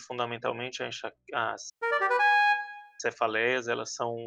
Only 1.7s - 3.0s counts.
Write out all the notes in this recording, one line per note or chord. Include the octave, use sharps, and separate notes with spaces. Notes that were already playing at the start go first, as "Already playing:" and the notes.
A#4
D5
G4
B4
G#5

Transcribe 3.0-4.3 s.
cefaleias elas são